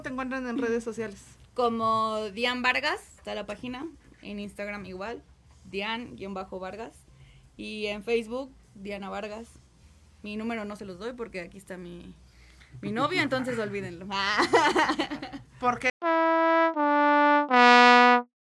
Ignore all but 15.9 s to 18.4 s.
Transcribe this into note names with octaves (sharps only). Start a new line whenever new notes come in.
E4
D4
B3